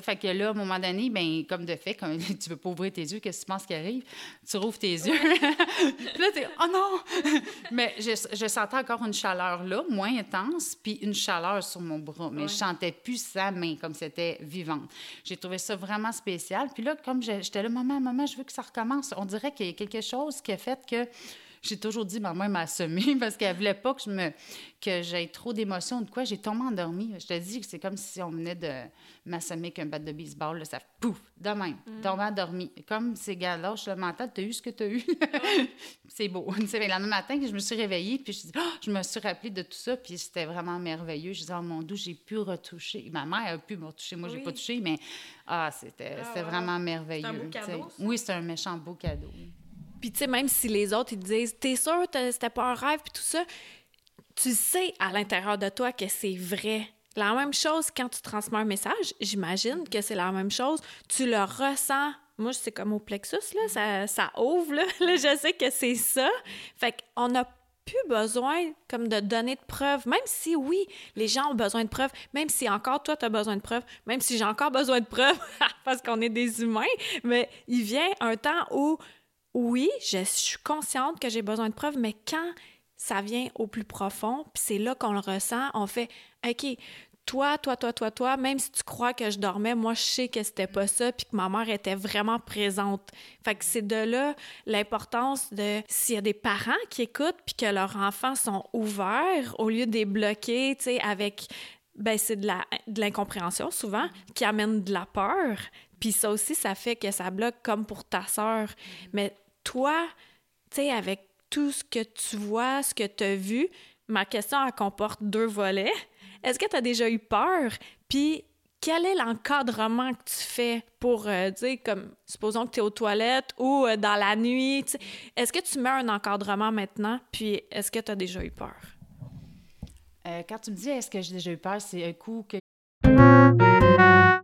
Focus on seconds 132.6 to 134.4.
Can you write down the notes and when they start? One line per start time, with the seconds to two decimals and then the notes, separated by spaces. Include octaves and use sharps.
133.04 D3 G#3 C4
133.18 A#2 C#4
133.60 F#3 A#4
133.80 G2 F3 C5
133.98 F#4